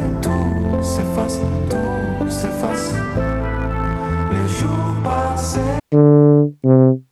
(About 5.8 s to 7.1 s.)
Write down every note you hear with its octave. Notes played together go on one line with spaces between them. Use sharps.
D3
C3